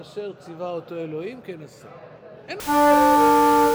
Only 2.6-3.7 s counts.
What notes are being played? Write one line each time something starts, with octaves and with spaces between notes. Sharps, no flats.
D4 D5
C5
A#4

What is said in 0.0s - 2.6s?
אשר ציווה אותו אלוהים כן עשה. אין